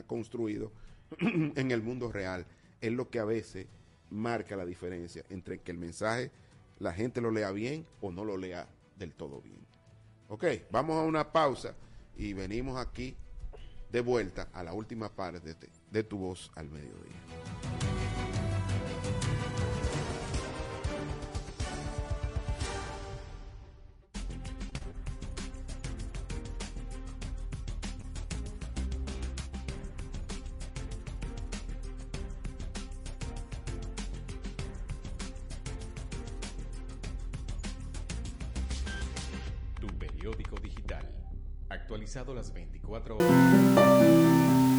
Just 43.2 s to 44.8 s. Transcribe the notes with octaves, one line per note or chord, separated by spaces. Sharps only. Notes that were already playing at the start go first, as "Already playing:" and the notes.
Already playing: F3 B4
C3
G3
C3 D5
E3
C3
C3